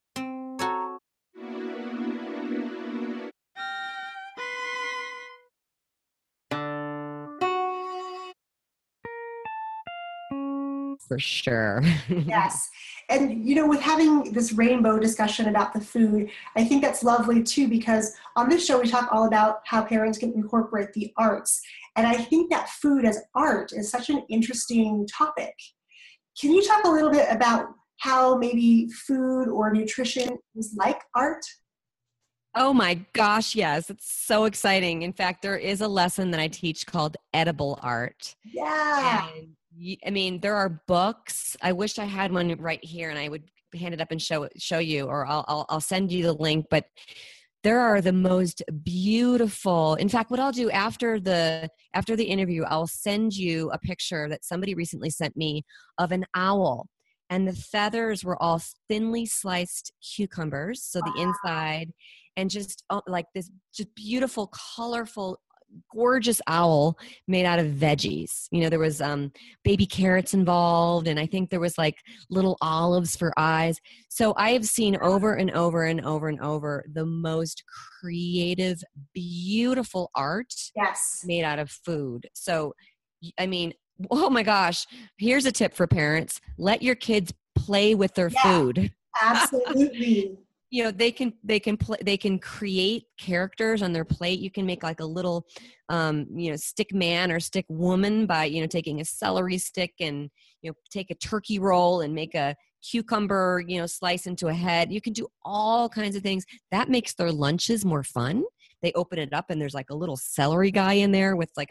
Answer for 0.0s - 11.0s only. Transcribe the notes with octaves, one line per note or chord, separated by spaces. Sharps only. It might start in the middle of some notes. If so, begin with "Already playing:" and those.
C4
F#4 A4 C#5 A#5
A#3 B3 D4 E4 F#4
G5 F6 A#6
B4 C6 B6
D3
F#4
A#4
A5
F5
C#4